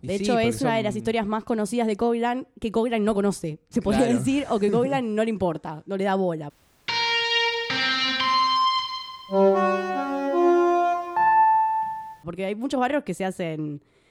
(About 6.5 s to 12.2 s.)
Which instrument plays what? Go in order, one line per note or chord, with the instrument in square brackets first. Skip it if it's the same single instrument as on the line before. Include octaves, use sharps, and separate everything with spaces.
[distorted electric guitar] A#4
C4
C6
[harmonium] G3
F#4
C#4
F4
[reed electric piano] A5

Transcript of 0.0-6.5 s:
De hecho, es una de las historias más conocidas de Coglan que Coglan no conoce, se podría Claro. decir, o que Coglan no le importa, no le da bola.